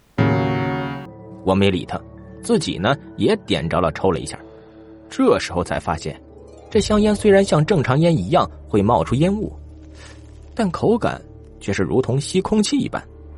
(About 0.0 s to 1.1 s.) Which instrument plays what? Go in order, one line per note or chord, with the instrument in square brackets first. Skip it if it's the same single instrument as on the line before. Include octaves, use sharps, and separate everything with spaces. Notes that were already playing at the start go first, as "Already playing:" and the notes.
[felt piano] D#2 [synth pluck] A2 [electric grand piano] C#3 [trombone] F#3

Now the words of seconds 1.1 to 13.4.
我没理他，自己呢也点着了，抽了一下。这时候才发现，这香烟虽然像正常烟一样会冒出烟雾，但口感却是如同吸空气一般，